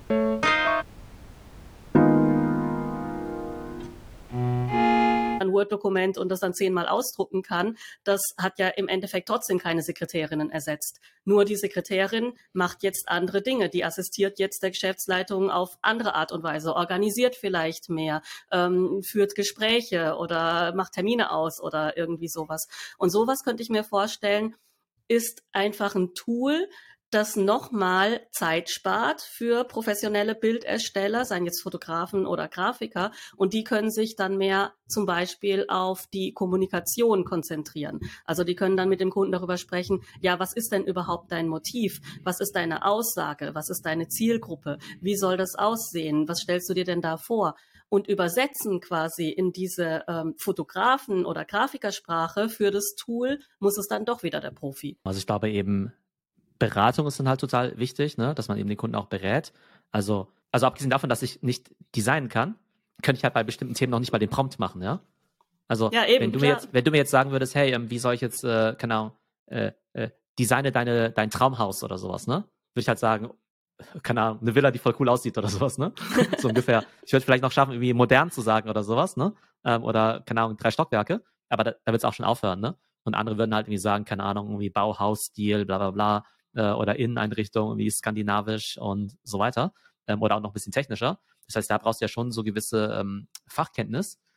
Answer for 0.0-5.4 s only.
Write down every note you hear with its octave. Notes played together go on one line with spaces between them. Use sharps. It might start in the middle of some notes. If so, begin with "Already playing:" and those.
A3 C#5
D#4 F4 C5 D#6
E5 C#6
D#3 G#3 A#3 B3 D#4 F4
B2
A#3 F4 G#4